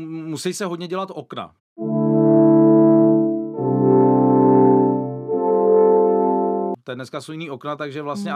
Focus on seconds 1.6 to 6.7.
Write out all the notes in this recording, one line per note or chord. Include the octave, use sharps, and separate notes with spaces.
D3 A3 E4
C3 G3 D4 F4 A4
G3 C4 F4 A4